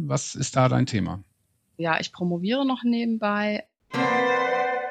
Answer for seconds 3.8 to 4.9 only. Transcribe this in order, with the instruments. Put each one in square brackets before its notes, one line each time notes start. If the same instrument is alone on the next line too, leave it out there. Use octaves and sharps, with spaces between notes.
[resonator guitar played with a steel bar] F3 A#3 C4 [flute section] B4 D5 F#5 [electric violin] C5